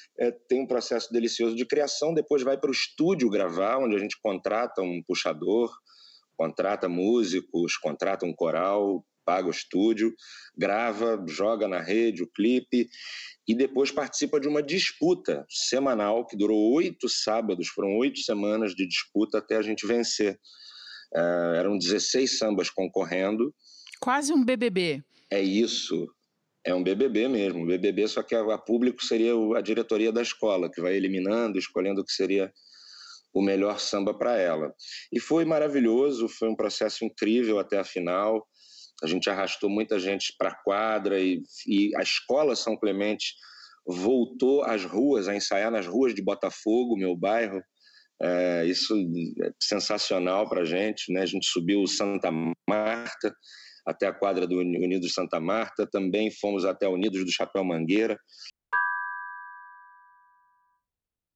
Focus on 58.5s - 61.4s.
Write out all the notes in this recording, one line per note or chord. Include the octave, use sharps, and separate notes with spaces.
B5 D6 G6 G#6